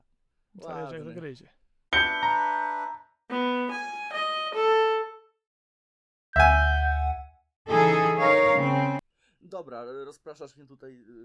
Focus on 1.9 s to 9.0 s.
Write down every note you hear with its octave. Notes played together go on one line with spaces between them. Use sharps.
D4 B4 E5 G6 C#7 G7
A#5
B3
G#5
D#5
A4
D2 E5 F#5 G#5 G6
C#3 E3 D#4 G#4 A4
D#4 A#4 C#5 F5
C#3 C4